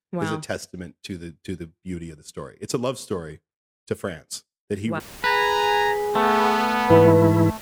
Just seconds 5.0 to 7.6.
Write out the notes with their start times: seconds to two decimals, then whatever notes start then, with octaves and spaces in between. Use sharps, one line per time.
5.24 G#4 B4 G#5 A#5
6.15 A3 B3
6.90 G#2 E3 E4 B4